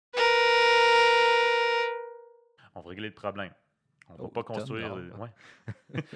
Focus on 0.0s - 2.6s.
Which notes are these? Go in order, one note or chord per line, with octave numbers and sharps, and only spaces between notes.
A#4 B4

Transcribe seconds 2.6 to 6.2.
on va régler le problème. On va Oh, pas construire, ouais.